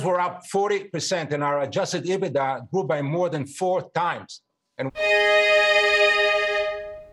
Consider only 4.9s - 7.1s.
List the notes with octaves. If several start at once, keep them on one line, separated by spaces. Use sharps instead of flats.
G#4 D#5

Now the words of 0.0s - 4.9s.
were up 40%, and our adjusted EBITDA grew by more than four times. And